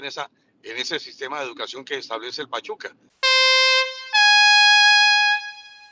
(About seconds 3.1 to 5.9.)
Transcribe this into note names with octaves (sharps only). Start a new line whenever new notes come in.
C5
G#5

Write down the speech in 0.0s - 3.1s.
en, esa, en ese sistema de educación que establece el Pachuca.